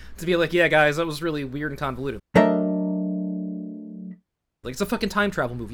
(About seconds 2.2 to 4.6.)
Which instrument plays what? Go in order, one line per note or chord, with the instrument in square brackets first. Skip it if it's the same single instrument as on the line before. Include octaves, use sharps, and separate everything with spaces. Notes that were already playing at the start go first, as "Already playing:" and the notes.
[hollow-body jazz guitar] F#3 A3 D4 A#4 D#5 E5